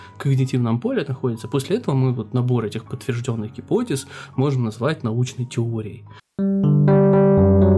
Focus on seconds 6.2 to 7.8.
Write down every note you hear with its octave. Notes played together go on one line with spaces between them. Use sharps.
G3
D3
G3
G3
F#2
F#3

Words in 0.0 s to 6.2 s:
когнитивном поле находится. После этого мы вот набор этих подтвержденных гипотез можем назвать научной теорией.